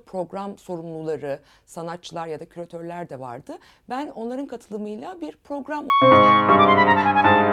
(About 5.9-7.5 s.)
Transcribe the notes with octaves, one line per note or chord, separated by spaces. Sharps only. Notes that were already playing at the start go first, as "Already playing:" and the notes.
Already playing: C#6
C3 C4
G#2 G#3
G2 G3 C#6
D6
C6
B5
A#5
A5
G#5
G#5
G#2 G#3 A5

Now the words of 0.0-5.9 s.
program sorumluları, sanatçılar ya da küratörler de vardı. Ben onların katılımıyla bir program